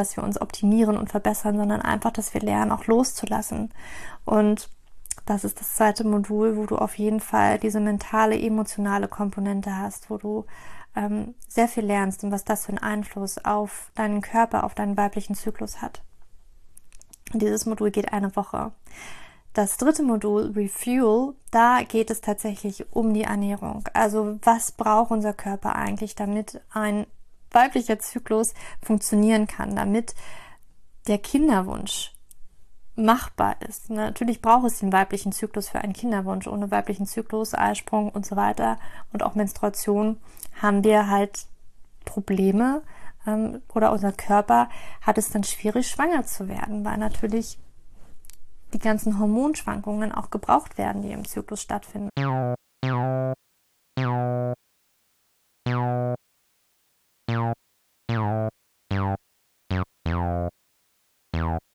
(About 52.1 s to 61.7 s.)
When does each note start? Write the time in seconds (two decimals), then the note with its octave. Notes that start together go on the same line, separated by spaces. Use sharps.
52.17 C#3
52.29 C3
52.42 B2
52.83 C3
52.93 B2
53.03 C3
53.97 C3
54.05 B2
55.66 B2
57.28 A#2
58.09 A#2
58.17 A2
58.24 G#2
58.31 A2
58.91 G2
59.71 F#2
60.06 E2
60.12 F2
61.34 E2